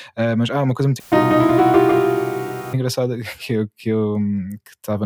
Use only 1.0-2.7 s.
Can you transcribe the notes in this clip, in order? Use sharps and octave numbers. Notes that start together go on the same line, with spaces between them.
C2 B2 D#4 F4
D#4
E4
F4
E4 F#4
F4 G4
F4 G4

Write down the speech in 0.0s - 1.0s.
Uh, mas há ah, uma coisa muito